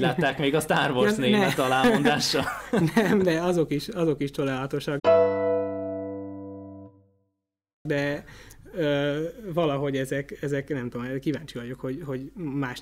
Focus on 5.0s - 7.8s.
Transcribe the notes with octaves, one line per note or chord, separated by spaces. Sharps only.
G2 B4 E5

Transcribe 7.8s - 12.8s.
de ö, valahogy ezek, ezek, nem tudom, kíváncsi vagyok, hogy, hogy más